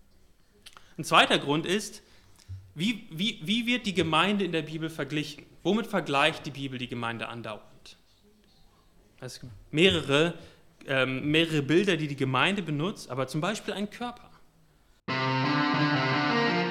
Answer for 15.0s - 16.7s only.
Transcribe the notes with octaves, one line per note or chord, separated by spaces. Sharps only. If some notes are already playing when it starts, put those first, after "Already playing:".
C3
D3
D#3
D3
C3
D3
A#3
F3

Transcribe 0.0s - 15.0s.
Ein zweiter Grund ist, wie, wie, wie wird die Gemeinde in der Bibel verglichen? Womit vergleicht die Bibel die Gemeinde andauernd? Es gibt mehrere, ähm, mehrere Bilder, die die Gemeinde benutzt, aber zum Beispiel ein Körper.